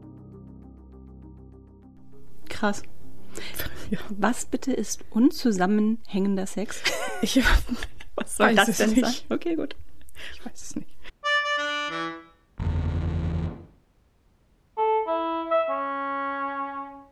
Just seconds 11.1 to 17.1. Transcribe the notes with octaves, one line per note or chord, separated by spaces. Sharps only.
D5
D5
D4
E3
F#1 E2 E3
A4
E4
E5
C#4